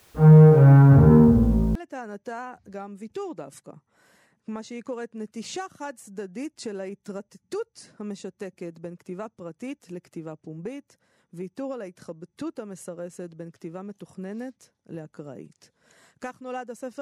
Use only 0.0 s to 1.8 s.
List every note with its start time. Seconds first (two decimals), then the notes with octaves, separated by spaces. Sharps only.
0.17 D#3
0.53 C#3
0.97 D#2
1.27 A1